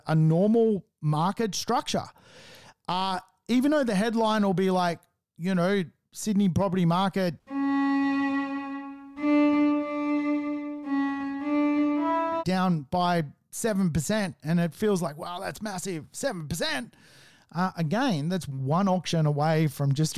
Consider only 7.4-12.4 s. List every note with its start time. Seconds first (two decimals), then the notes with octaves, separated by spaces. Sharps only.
7.52 C#4
9.20 D4
9.74 D4
10.87 C#4
11.43 D4
11.98 E4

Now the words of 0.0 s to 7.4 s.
a normal market structure. Uh, even though the headline will be like, you know, Sydney property market